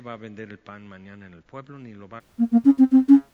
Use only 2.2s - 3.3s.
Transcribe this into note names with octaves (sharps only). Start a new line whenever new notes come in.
A#3
A#3
C#4
C4
C4
C#4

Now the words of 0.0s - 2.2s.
va a vender el pan mañana en el pueblo ni lo va